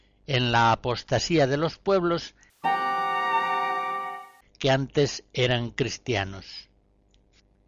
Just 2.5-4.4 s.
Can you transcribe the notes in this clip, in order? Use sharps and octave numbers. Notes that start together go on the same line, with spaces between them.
G4 C5 F#5 G5 A#5 D6